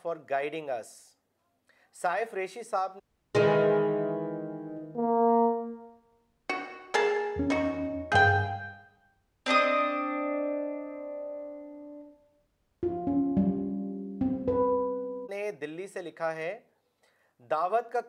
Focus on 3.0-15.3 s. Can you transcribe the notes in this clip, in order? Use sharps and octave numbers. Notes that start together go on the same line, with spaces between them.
D#3 E3 G#3
A#3
F#4
A#3 G#4 A5
E2 C#4
D#4 F#4
G2 G#4 F5 G5 G6
C4 D4 D#5 D#6
F4
C#4
G3
C4
B4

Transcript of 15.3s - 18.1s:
نے دلی سے لکھا ہے دعوت کا